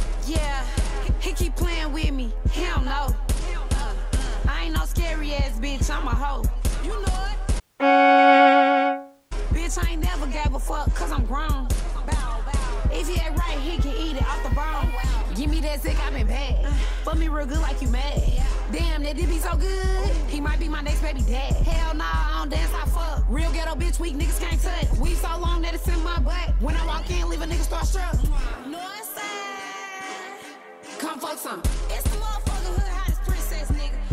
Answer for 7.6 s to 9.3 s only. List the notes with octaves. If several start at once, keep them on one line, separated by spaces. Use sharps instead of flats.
C#4 F#5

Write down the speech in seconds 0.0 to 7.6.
Yeah, he keep playing with me. He don't know. Uh, I ain't no scary ass bitch. I'm a hoe. You know it.